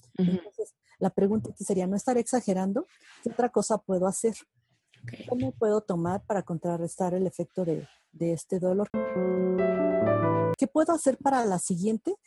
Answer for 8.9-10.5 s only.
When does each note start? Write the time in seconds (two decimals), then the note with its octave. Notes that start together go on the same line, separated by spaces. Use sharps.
8.94 A3 C5
9.16 F#3
9.37 F#3
9.58 G4 E5
9.74 D4 E5
9.90 E5
10.01 A2
10.06 D5
10.22 E3 B4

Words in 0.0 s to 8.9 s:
Entonces, la pregunta aquí sería, ¿no estar exagerando? ¿Qué otra cosa puedo hacer? ¿Cómo puedo tomar para contrarrestar el efecto de, este dolor?